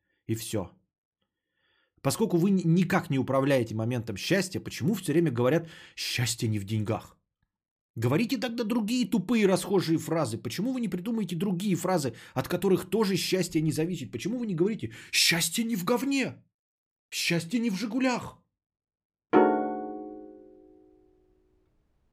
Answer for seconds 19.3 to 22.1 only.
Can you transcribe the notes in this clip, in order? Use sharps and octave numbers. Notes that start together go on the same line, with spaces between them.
A3 D4 D#4 F#4 G#4 A#4 C5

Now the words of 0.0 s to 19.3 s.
И все. Поскольку вы никак не управляете моментом счастья, почему все время говорят «счастье не в деньгах»? Говорите тогда другие тупые расхожие фразы. Почему вы не придумаете другие фразы, от которых тоже счастье не зависит? Почему вы не говорите «счастье не в говне», «счастье не в «Жигулях»,